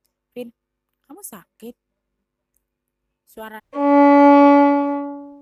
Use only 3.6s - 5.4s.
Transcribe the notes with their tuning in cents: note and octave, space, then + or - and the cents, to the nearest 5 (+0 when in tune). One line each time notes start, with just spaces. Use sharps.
C#4 +45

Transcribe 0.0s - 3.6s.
Vin, kamu sakit? Suara